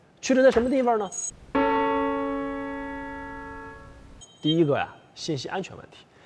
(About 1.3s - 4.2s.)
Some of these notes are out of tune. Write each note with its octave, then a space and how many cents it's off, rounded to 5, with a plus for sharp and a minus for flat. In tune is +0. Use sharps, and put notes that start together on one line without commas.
C#4 +0 A4 +25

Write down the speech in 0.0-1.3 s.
曲折在什么地方呢？